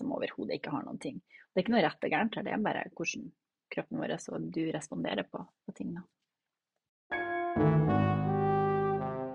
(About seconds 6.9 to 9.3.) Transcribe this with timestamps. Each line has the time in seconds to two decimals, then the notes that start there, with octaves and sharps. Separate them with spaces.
7.12 F4 G#6 C#7
7.56 D2 D#3 E3 A3
7.88 G#1 F#4
8.27 G4
8.99 C3